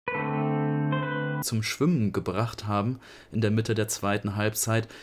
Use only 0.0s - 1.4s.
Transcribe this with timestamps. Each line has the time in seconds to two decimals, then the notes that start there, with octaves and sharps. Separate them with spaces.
0.08 B4
0.15 D3 A3 C4 A4
0.92 C5
1.03 B4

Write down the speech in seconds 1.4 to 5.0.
zum Schwimmen gebracht haben in der Mitte der zweiten Halbzeit.